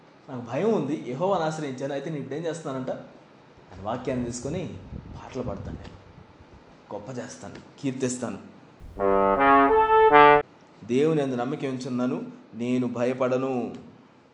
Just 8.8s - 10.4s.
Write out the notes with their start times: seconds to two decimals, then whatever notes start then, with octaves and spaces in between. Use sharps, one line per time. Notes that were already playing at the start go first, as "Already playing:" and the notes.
8.98 G2
9.37 C#3
9.70 A4
10.10 D3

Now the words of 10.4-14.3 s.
దేవుని అందు నమ్మకం ఉంచున్నాను. నేను భయపడను.